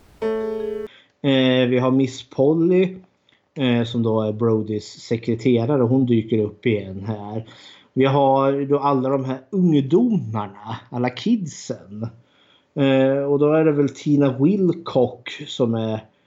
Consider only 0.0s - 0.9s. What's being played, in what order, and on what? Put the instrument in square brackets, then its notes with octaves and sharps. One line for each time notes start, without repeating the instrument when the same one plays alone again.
[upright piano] A3 [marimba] C#5
[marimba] G#4
G#4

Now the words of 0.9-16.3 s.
Eh, vi har Miss Polly. Eh, som då är Brodys sekreterare. Hon dyker upp igen här. Vi har då alla de här ungdomarna. Alla kidsen. Eh, och då är det väl Tina Wilcock som är...